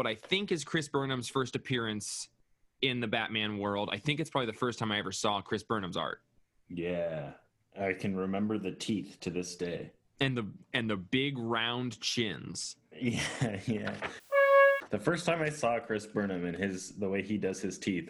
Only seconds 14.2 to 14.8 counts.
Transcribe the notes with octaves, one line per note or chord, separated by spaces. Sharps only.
C#5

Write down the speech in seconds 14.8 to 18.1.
The first time I saw Chris Burnham and his the way he does his teeth,